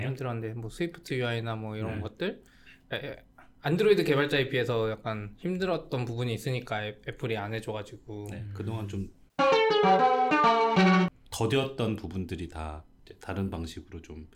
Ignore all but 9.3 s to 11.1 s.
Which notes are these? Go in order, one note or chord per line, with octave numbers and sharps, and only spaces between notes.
C4
A4
G#4
F#3
B3
D4
A3
F3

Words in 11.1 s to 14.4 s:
더뎠던 부분들이 다 다른 방식으로 좀